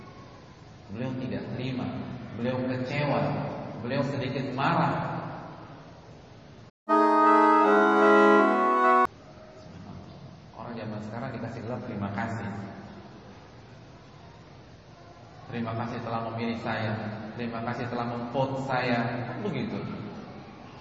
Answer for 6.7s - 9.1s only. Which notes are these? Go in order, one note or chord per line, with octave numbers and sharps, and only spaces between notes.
A3 D#4 G#4 D#5
E5
G#3 C#4 E4 F#5
F#5
E5
B3 F#4
F#5
E5